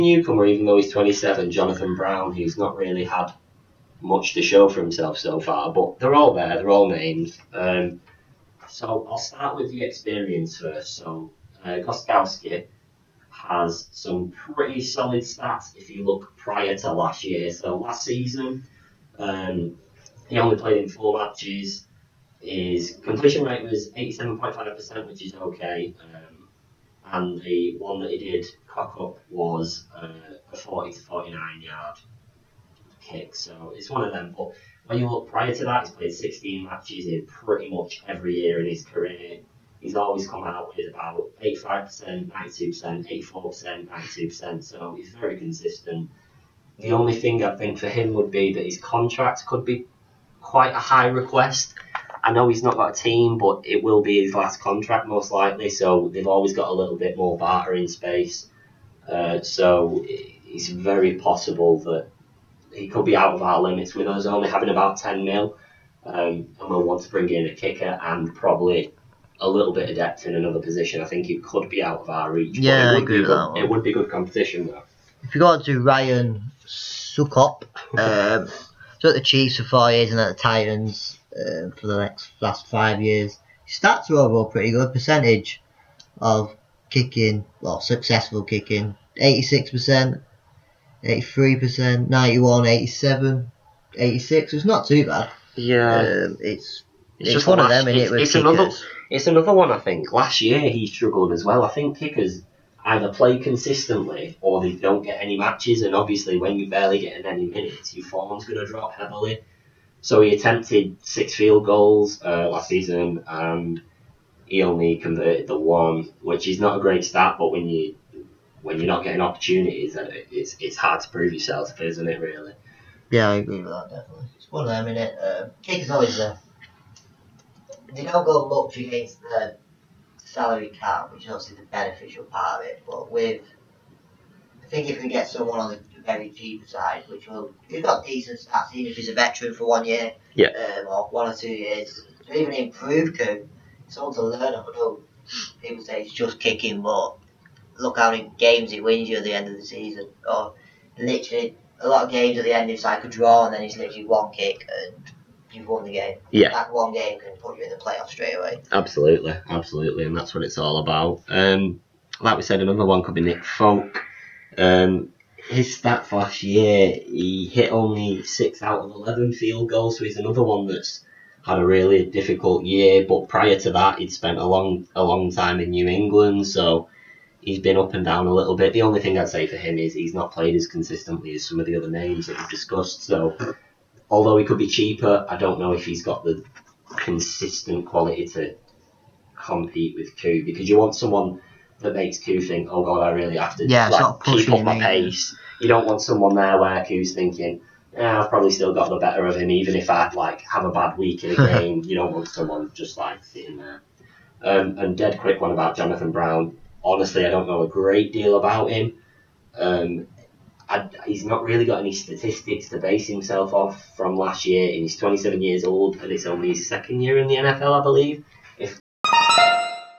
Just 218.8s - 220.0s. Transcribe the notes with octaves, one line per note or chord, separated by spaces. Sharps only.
D#6
A#5
D#6
E6
F5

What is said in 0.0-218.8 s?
a newcomer, even though he's 27, Jonathan Brown, who's not really had much to show for himself so far, but they're all there, they're all names. Um, so I'll start with the experience first. So uh, Gostkowski has some pretty solid stats if you look prior to last year. So last season, um, he only played in four matches. His completion rate was 87.5%, which is okay. Um, and the one that he did cock up was uh, a 40 to 49 yard kick. So it's one of them. But when you look prior to that, he's played 16 matches in pretty much every year in his career. He's always come out with about 85%, 92%, 84%, 92%, so he's very consistent. The only thing I think for him would be that his contract could be quite a high request. I know he's not got a team, but it will be his last contract most likely, so they've always got a little bit more bartering space. Uh, so it's very possible that he could be out of our limits with us only having about 10 mil. Um, and we'll want to bring in a kicker and probably a little bit of depth in another position. I think it could be out of our reach. Yeah, it I would agree be with good, that one. It would be good competition though. If you go to Ryan Succop, um, so at the Chiefs for four years and at the Titans um, for the next last five years, his stats are overall pretty good. Percentage of kicking, well, successful kicking, 86%, 83%, 91, 87, 86. It's not too bad. Um, it's it's, just one of them, and it it's- it's another- It's another one, I think. Last year he struggled as well. I think kickers either play consistently or they don't get any matches, and obviously when you're barely getting any minutes, your form's going to drop heavily. So he attempted six field goals uh, last season, and he only converted the one, which is not a great stat. But when you when you're not getting opportunities, it's it's hard to prove yourself, isn't it? Really. Yeah, I agree with that, definitely. It's one of them, innit? Um, kickers always there. They don't go much against the salary cap, which is obviously the beneficial part of it, but with. I think if we get someone on the very cheap side, which will. He's got decent stats, even if he's a veteran for one year, Yeah. um, or one or two years, to even improve Koo, it's all to learn. I know people say it's just kicking, but look how many games it wins you at the end of the season. Or literally, a lot of games at the end it's like a draw and then it's literally one kick and you've won the game. Yeah. That one game can put you in the playoffs straight away. Absolutely, absolutely, and that's what it's all about. Um, like we said, another one could be Nick Folk. Um, his stat for last year, he hit only six out of eleven field goals, so he's another one that's had a really difficult year. But prior to that, he'd spent a long, a long time in New England, so he's been up and down a little bit. The only thing I'd say for him is he's not played as consistently as some of the other names that we've discussed. So, although he could be cheaper, I don't know if he's got the consistent quality to compete with Koo because you want someone that makes Koo think, oh god, I really have to Yeah, like, not keep up my pace. You don't want someone there where Koo's thinking, yeah, I've probably still got the better of him, even if I like have a bad week in a game. you don't want someone just like sitting there. Um, and dead quick one about Jonathan Brown. Honestly, I don't know a great deal about him. Um, I, he's not really got any statistics to base himself off from last year. And he's 27 years old, and it's only his second year in the NFL, I believe, if,